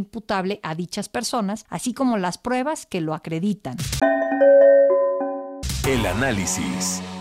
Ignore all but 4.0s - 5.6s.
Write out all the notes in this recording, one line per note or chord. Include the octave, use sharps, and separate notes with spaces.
C#4 E5
E5
C#4
C#5
C#5 E5
F#4
C#4